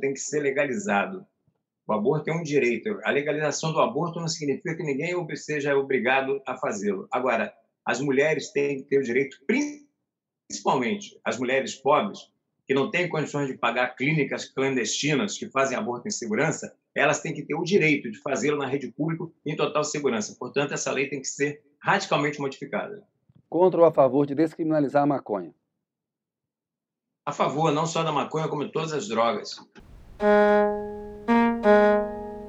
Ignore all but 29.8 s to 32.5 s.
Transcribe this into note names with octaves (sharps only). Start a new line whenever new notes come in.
G#3
A#3
G#3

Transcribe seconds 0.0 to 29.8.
tem que ser legalizado. O aborto é um direito. A legalização do aborto não significa que ninguém seja obrigado a fazê-lo. Agora, as mulheres têm que ter o direito, principalmente as mulheres pobres, que não têm condições de pagar clínicas clandestinas que fazem aborto em segurança, elas têm que ter o direito de fazê-lo na rede pública em total segurança. Portanto, essa lei tem que ser radicalmente modificada. Contra ou a favor de descriminalizar a maconha? a favor não só da maconha, como de todas as drogas.